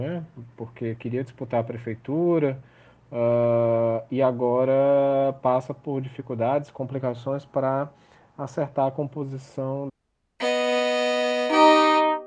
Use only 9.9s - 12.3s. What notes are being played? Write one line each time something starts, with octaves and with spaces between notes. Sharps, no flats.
B3 D#5
D#4 G4 D#5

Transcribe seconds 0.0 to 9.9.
é? Porque queria disputar a prefeitura. Uh, e agora passa por dificuldades, complicações para acertar a composição